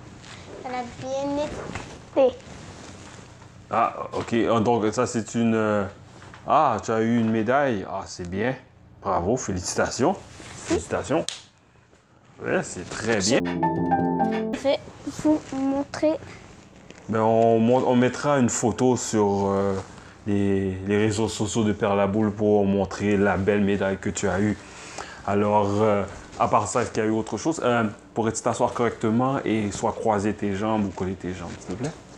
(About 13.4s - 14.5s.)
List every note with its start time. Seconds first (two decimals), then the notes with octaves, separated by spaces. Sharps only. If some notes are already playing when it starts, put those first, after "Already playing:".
Already playing: F2
13.55 E3
13.63 A5
13.77 F2
13.91 G5
13.98 F2
14.19 A3 G5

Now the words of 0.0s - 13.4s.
Ça a bien été. Ah, ok. Ah, Donc, ça, c'est une. euh, Ah, tu as eu une médaille. Ah, c'est bien. Bravo, félicitations. Félicitations. Ouais, c'est très Je bien.